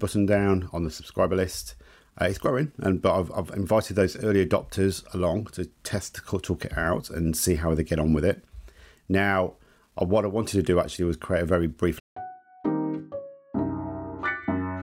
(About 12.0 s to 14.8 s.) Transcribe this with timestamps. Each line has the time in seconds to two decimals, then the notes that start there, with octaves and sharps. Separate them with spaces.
12.16 F#5
12.64 D#3 G3 A#3 C4 D#4 G4
13.12 C#5
13.54 C2 F#2 D#4
14.23 D6 F#6 A6 B6 C#7
14.48 F#2